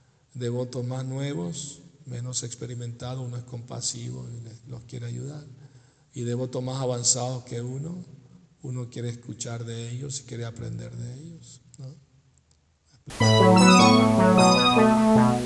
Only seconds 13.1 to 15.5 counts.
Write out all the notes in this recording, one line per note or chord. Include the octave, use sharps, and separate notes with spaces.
A2 B5
F#3
B3 E6
D#6
A2 C#6
A2
F#3
B2 D#6
B2
A3
A3
B2